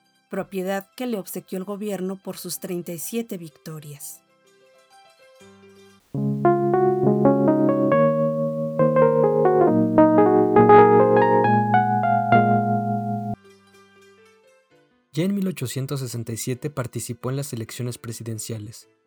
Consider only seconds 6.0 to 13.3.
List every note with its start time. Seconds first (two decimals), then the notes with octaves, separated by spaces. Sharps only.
6.15 C#3 G#3
6.45 F4
6.74 F#4
7.03 C#3 G#3
7.25 C#4
7.48 D#4
7.69 C#5
7.92 D#3 A#3 C#5
8.79 D#3 A#3 C5
8.96 C5
9.02 A#4
9.24 G#4
9.45 F#4
9.61 F4
9.67 A#2 F#3 A#3 D#4
9.98 D#4
10.18 G#4
10.26 F#4
10.56 A#2 F#3 A#3 G#4
10.69 G#4
10.78 A#4
11.00 C5
11.17 G#5
11.22 A#5
11.44 A#2 G#3 G#5
11.74 F#5
12.03 F5
12.32 A#2 G#3 F5